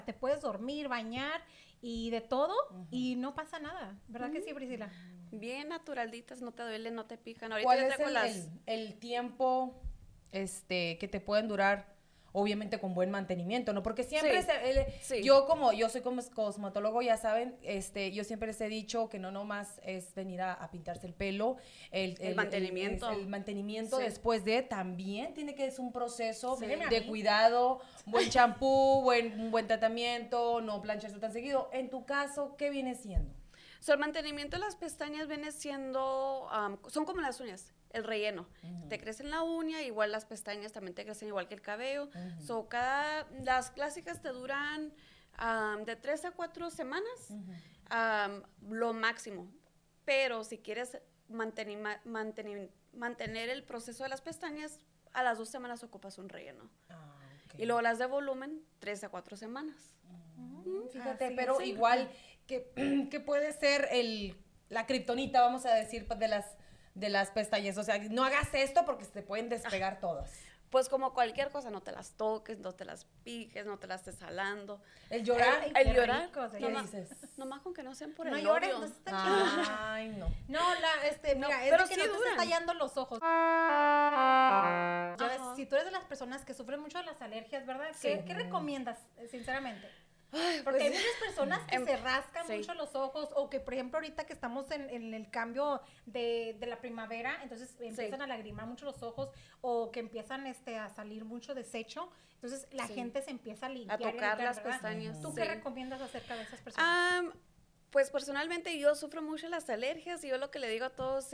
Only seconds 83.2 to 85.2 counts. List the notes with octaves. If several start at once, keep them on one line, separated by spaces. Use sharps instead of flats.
E4
D4
D4
C4
G3
F3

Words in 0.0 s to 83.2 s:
Te puedes dormir, bañar y de todo, y no pasa nada. ¿Verdad que sí, Priscila? Bien naturalitas, no te duelen, no te pican. Ahorita ¿Cuál yo es el, las... el- el tiempo este, que te pueden durar? obviamente con buen mantenimiento, ¿no? Porque siempre Sí. se- el- Sí. yo como yo soy como cosmetólogo, ya saben, este, yo siempre les he dicho que no nomás es venir a, a pintarse el pelo, el, mantenimiento. el, mantenimiento Sí. después de también tiene que ser un proceso de cuidado, buen champú, buen, un buen tratamiento, no plancharse tan seguido. En tu caso, ¿qué viene siendo? So, el mantenimiento de las pestañas viene siendo, am, son como las uñas, el relleno. Te crecen la uña, igual las pestañas también te crecen igual que el cabello. So, cada, las clásicas te duran am, de tres a cuatro semanas, am, lo máximo. Pero si quieres manteni- ma- manteni- mantener el proceso de las pestañas, a las dos semanas ocupas un relleno. Y luego las de volumen, tres a cuatro semanas. Fíjate, Así pero igual que, que puede ser el la kriptonita, vamos a decir, pues, de las de las pestañas. O sea, no hagas esto porque se te pueden despegar todas. Pues como cualquier cosa, no te las toques, no te las piques, no te las estés jalando. El llorar. Ay, El qué llorar. rico, ¿Qué nomás, dices? nomás con que no sean por No el llores, no chingada. Ay, no. No, la, este, No, mira, es pero que sí no te estés tallando los ojos.